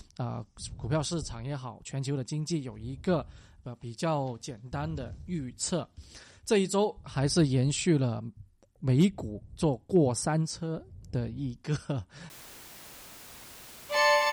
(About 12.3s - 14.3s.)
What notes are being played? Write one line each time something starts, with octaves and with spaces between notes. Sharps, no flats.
D5 A5 C6 C#7